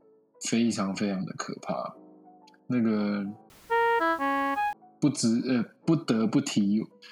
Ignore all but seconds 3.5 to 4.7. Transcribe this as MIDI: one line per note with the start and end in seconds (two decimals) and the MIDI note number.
3.71 3.97 70
4.00 4.13 64
4.20 4.53 61
4.56 4.70 80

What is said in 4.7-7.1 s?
不值呃不得不提